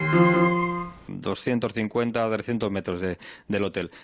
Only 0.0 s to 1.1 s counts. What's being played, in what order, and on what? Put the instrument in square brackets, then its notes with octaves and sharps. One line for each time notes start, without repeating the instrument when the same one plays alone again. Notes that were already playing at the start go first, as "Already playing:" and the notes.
Already playing: [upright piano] D#2 [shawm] C6
[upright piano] F3
F3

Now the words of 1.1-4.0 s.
250 300 metros de- del hotel.